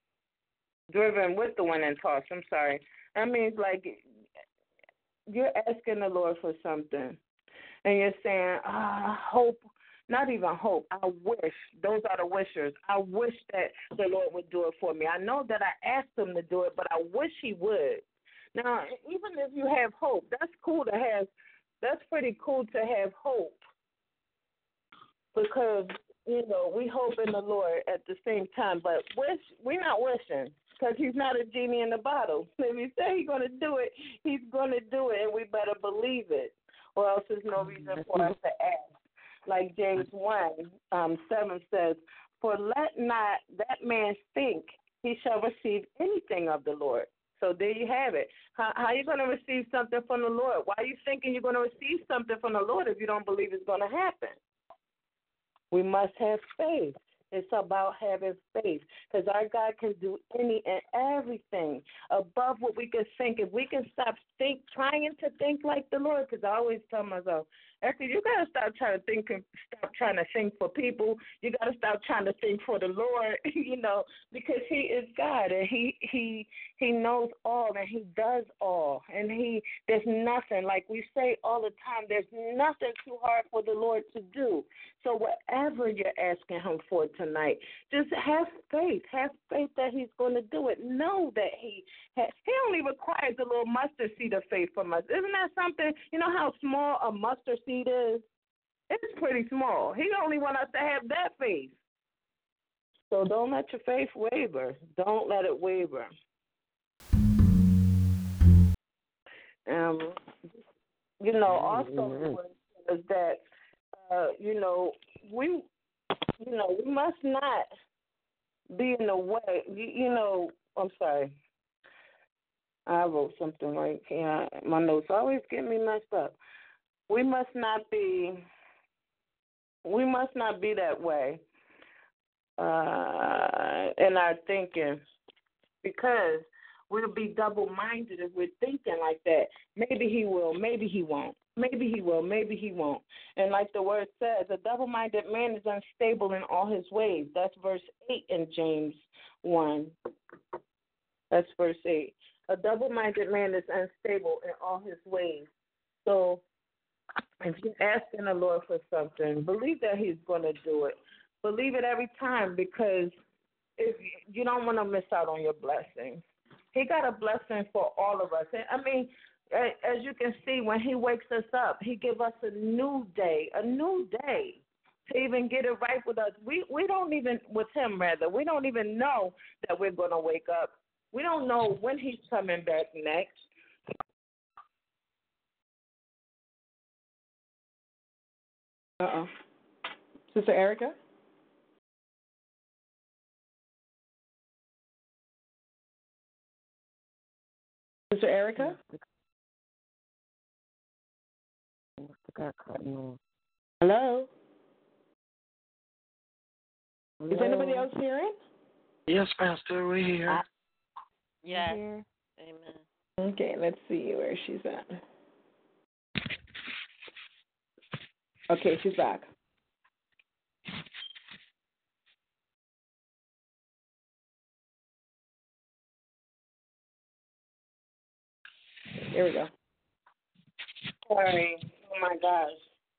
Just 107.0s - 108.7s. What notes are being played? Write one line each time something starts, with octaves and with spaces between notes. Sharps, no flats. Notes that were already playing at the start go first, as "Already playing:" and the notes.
G#2
F#2
F2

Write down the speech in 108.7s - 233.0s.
Um, you know, also is that uh, you know we, you know, we must not be in the way. You, you know, I'm sorry. I wrote something right here. My notes always get me messed up. We must not be we must not be that way uh, in our thinking because we'll be double minded if we're thinking like that. Maybe he will, maybe he won't. Maybe he will, maybe he won't. And like the word says, a double minded man is unstable in all his ways. That's verse 8 in James 1. That's verse 8. A double minded man is unstable in all his ways. So if you're asking the Lord for something, believe that He's going to do it. Believe it every time because if you don't want to miss out on your blessings. He got a blessing for all of us. And I mean, as you can see, when He wakes us up, He gives us a new day, a new day to even get it right with us. We we don't even with Him rather. We don't even know that we're going to wake up. We don't know when He's coming back next. Uh oh. Sister Erica? Sister Erica? Hello? Is anybody else hearing? Yes, Pastor, we're here. Yes. Here. Amen. Okay, let's see where she's at. Okay, she's back. Here we go. Sorry. Oh my gosh.